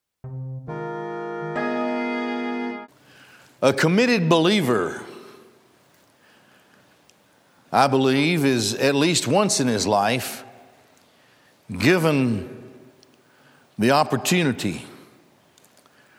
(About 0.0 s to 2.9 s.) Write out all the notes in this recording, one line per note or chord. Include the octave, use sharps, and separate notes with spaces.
C3
D#3 G#3 F4 A#4
B3 G#4 D#5 G#5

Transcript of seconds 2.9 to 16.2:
a committed believer I believe is at least once in his life given the opportunity